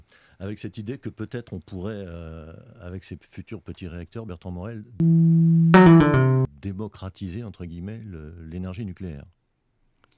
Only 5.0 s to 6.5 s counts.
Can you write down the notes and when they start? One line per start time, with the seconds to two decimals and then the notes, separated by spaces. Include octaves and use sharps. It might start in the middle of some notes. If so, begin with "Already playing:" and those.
Already playing: E3
5.74 F#3
5.86 E3
6.00 D3
6.13 C3